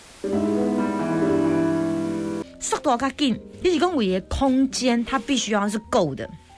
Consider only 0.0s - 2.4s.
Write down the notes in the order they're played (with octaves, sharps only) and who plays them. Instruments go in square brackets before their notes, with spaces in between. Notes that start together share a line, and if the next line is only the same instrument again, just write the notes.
[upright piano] G3
[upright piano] G#2 G#3 [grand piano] E4
[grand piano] B3
G3
E3
[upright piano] G#3
[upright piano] G2 G3 [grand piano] E4
[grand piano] E3